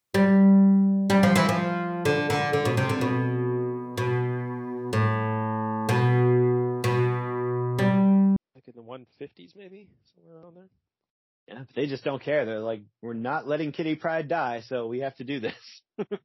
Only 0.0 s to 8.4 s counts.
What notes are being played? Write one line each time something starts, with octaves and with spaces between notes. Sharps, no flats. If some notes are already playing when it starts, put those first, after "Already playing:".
G3
G3
F3
E3
F3
D3
D3
D3
B2
C3
D3
B2
B2
A2
B2
B2
G3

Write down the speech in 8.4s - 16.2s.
like in the 150s, maybe somewhere around there. Yeah, but they just don't care. They're like, we're not letting Kitty Pryde die, so we have to do this.